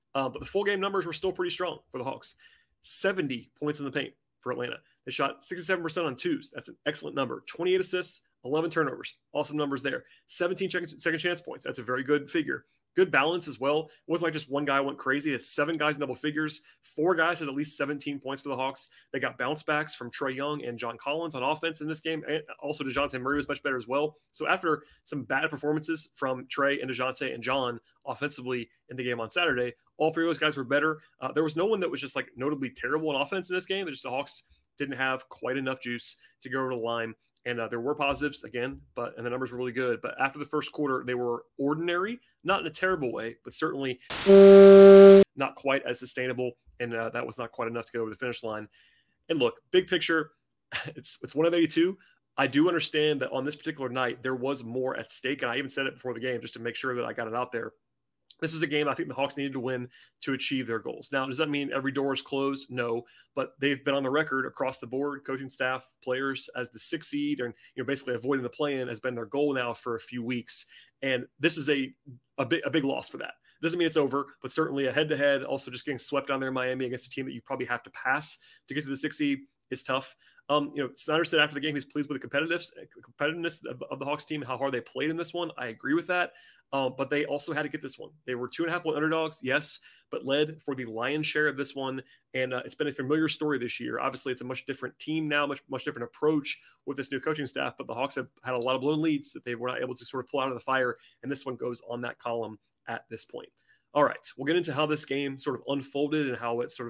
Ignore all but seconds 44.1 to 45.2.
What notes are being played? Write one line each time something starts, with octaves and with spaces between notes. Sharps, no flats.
G3